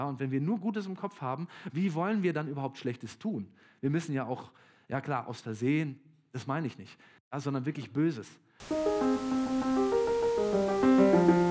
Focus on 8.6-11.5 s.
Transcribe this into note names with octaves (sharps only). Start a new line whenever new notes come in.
D#4
G#4
C4
C4
C4
C4
C4
G4
A#4
A#4
A#4
G#3
G3
G4
C4
G3
F3
F3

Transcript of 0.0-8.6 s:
Und wenn wir nur Gutes im Kopf haben, wie wollen wir dann überhaupt Schlechtes tun? Wir müssen ja auch, ja klar, aus Versehen, das meine ich nicht, ja, sondern wirklich Böses